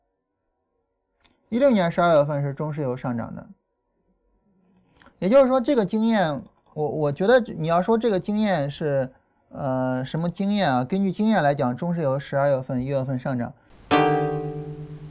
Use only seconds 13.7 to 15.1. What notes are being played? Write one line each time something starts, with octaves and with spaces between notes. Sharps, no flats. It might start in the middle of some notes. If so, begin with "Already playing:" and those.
D3 D#3 G4